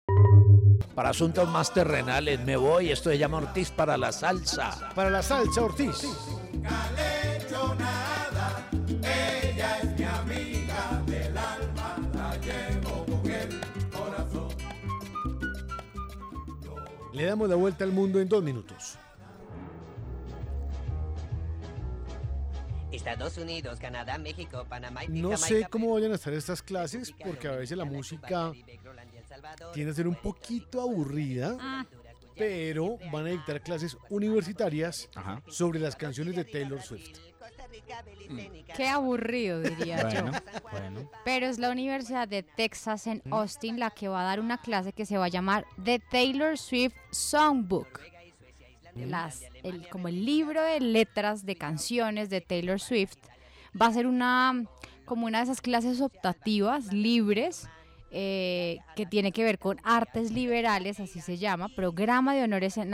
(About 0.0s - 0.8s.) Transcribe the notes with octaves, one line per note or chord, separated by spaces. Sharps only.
G2
G#2
G2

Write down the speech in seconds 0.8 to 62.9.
Para asuntos más terrenales me voy. Esto se llama Ortiz para la salsa. Para la salsa Ortiz. Nunca le he hecho nada. Ella es mi amiga del alma. La llevo con el corazón. Le damos la vuelta al mundo en dos minutos. Estados Unidos, Canadá, México, Panamá y No sé cómo vayan a estar estas clases porque a veces la música tiende a ser un poquito aburrida, Ah. pero van a dictar clases universitarias sobre las canciones de Taylor Swift. Qué aburrido, diría Bueno, yo. bueno. Pero es la Universidad de Texas en Austin la que va a dar una clase que se va a llamar The Taylor Swift Songbook. Las, el, como el libro de letras de canciones de Taylor Swift. Va a ser una como una de esas clases optativas libres eh, que tiene que ver con artes liberales, así se llama, programa de honores en